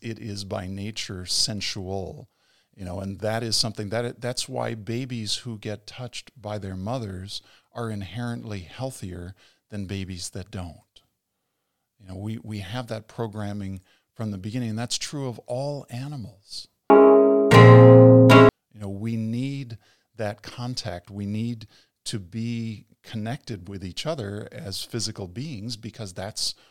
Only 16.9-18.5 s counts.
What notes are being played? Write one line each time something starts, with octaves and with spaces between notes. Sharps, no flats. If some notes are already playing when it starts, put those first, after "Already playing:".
Already playing: G#3 C#4 E4 A#4
A#2 F3 G#3 C4
G#3 C#4 E4